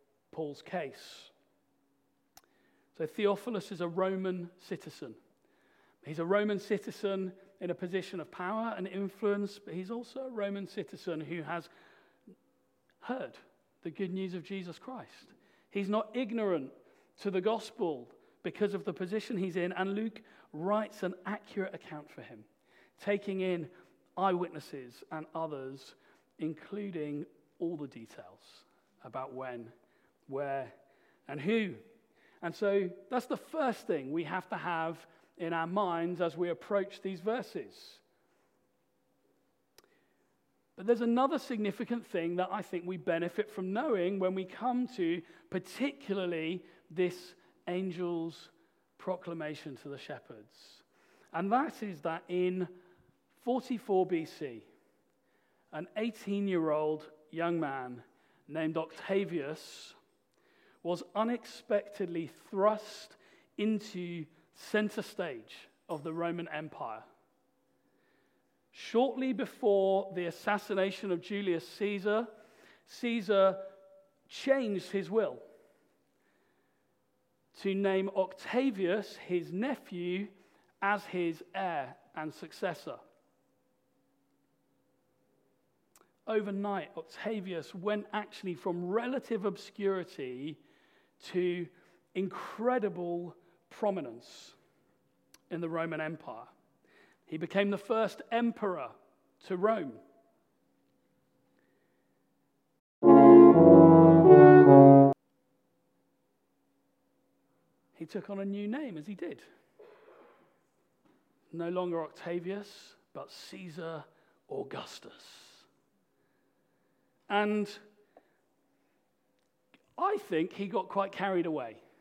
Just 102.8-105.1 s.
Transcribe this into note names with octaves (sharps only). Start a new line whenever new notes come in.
C#3 A3 C#4 F4
F#2 E3
D3 F#4
C#3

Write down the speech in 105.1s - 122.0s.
He took on a new name as he did. No longer Octavius, but Caesar Augustus. And I think he got quite carried away